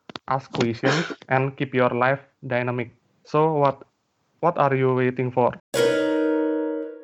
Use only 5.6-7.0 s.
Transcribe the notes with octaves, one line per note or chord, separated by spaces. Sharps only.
D#4 A#4 B4 C#5